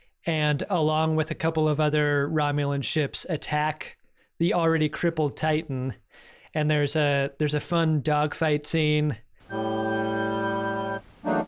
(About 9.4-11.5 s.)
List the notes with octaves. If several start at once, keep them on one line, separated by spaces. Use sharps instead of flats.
A2 G3 G6
E2 F#3 A3 A#3 D4 D#4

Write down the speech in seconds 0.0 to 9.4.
and along with a couple of other Romulan ships attack the already crippled Titan and there's a there's a fun dogfight scene